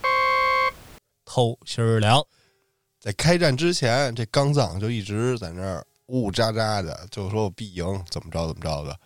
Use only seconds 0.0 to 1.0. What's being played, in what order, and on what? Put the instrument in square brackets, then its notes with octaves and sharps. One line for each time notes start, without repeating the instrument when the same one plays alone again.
[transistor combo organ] C5 C#6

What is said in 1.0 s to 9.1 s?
透心儿凉。在开战之前，这刚藏就一直在那儿呜呜喳喳的，就说我必赢，怎么着怎么着的。